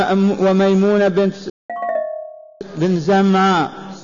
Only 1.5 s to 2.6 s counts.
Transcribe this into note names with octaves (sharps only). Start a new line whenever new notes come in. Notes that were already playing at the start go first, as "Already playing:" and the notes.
F5
C#6
F5
E5
D#5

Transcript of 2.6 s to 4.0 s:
بن زمعة